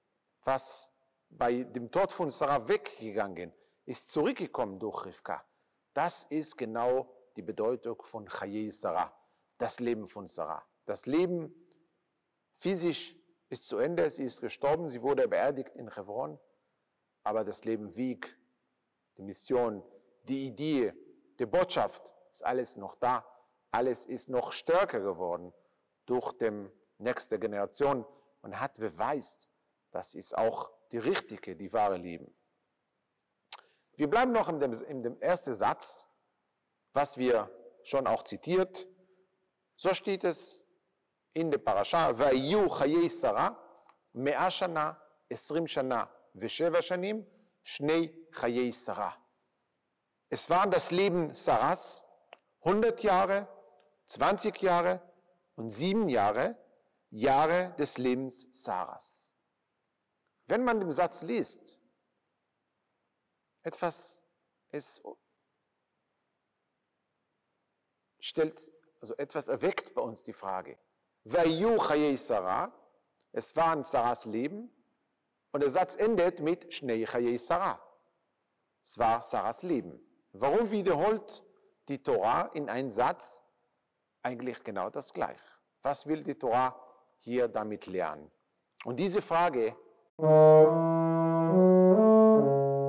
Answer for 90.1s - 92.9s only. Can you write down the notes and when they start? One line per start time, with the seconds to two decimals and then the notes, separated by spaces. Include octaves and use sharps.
90.20 D#3
90.63 E3
91.50 F#3
91.94 A3
92.37 C#3